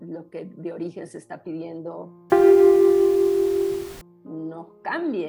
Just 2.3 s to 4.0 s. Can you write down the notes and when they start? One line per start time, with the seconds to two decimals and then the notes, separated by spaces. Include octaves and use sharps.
2.32 F4 G4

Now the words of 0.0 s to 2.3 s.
lo que de origen se está pidiendo